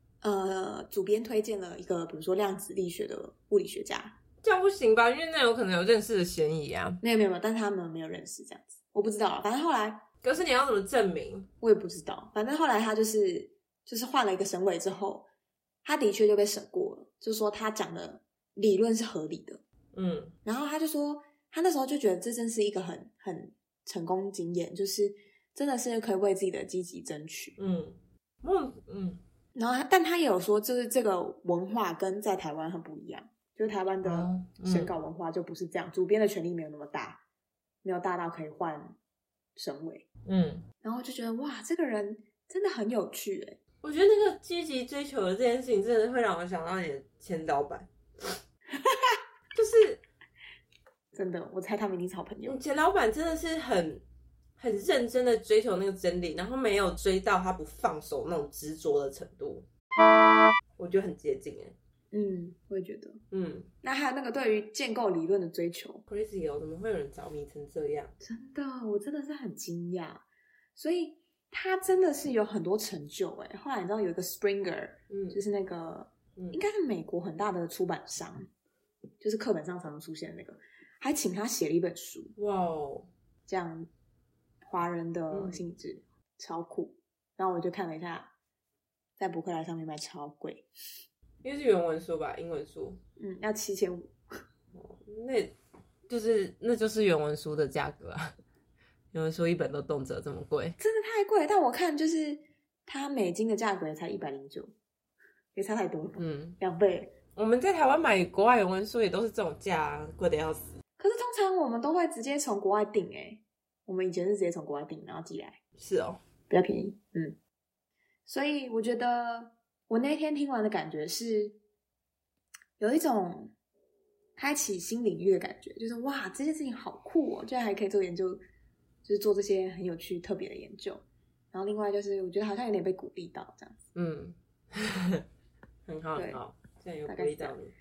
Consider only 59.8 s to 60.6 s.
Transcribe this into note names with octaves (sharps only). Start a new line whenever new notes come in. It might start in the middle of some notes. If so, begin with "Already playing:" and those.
C6
A3 E4 B5 D6